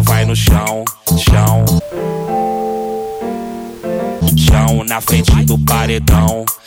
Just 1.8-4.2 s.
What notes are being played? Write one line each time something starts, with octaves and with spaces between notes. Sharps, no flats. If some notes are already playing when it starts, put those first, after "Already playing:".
Already playing: D5
F3
E3 G3 A4
F3 A3 G5
A4
A4
G3 A#3 F4
F4
F3 A3 C5
G3 A#3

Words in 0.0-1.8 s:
vai no chão, chão,